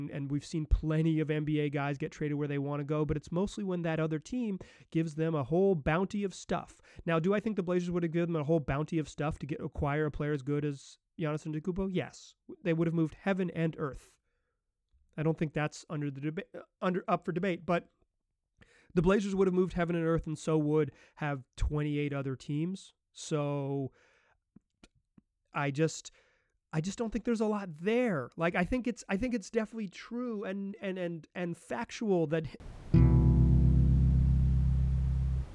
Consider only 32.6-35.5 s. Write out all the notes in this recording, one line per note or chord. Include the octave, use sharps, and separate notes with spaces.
C2 B2 E3